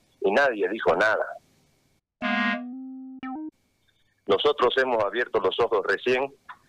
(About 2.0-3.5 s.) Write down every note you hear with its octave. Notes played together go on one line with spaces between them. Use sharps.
G#3 A#3 B3
C4
C4
D#4